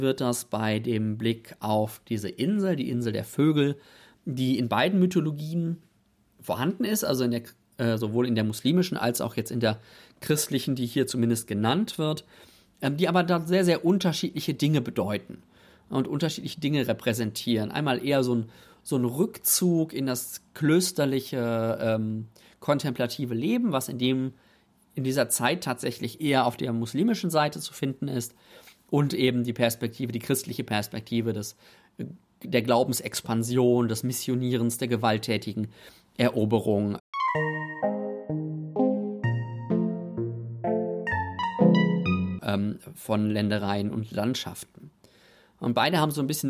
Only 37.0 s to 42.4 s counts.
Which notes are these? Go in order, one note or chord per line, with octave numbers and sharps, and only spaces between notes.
C#6
C6
B5
D#3 A#5
G#3 C4
D#3
G#3 C4
A#2 A#5
F3 A3
A#2
F3 A3
A#5
F#2 A5
B5
A#5
D3 F3 G#3 B3
B5
F#2 D#6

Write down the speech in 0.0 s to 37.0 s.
wird das bei dem Blick auf diese Insel, die Insel der Vögel, die in beiden Mythologien vorhanden ist, also in der äh, sowohl in der muslimischen als auch jetzt in der christlichen, die hier zumindest genannt wird, ähm, die aber da sehr, sehr unterschiedliche Dinge bedeuten und unterschiedliche Dinge repräsentieren. Einmal eher so ein, so ein Rückzug in das klösterliche, ähm, kontemplative Leben, was in dem in dieser Zeit tatsächlich eher auf der muslimischen Seite zu finden ist und eben die Perspektive, die christliche Perspektive des der Glaubensexpansion, des Missionierens, der gewalttätigen Eroberung